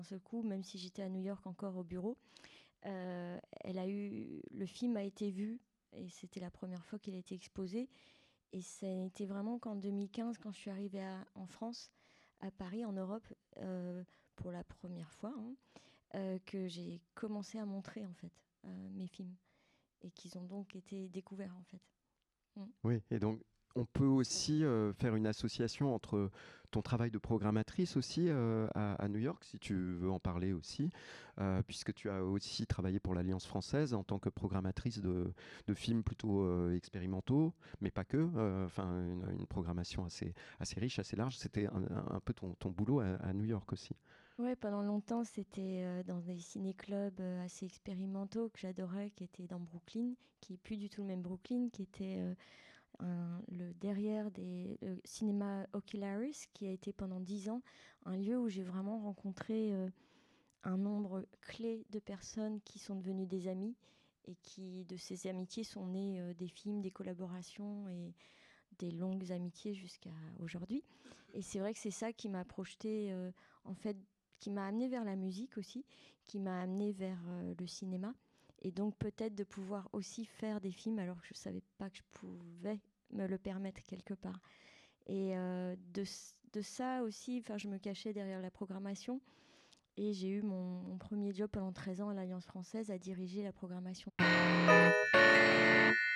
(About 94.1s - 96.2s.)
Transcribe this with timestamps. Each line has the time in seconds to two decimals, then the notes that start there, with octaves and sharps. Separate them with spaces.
94.20 F3 D#4 C5 F#6 A#6
94.68 G#4 B4 D#5 A6 D7 E7
95.14 A3 D4 F4 C#5 F#6 A#6
95.33 B6 C7 E7